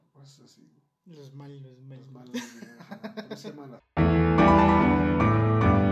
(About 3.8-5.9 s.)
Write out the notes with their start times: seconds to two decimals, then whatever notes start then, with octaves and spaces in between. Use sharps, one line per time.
3.97 E2 E3 A3
4.38 E2 E3 G3 B3 D6
4.48 B5
4.58 A5
4.69 B5
4.79 E2 D3 B3
5.20 A2 A3 D6
5.61 G2 G3 B3 D6